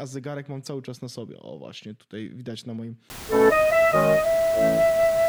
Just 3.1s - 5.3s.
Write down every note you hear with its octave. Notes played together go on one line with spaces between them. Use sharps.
B2 A3 C#4 A4
D#5
E5
F#2 D#3 G#3 C#4 D#5
E5
A2 E3 A3 C#4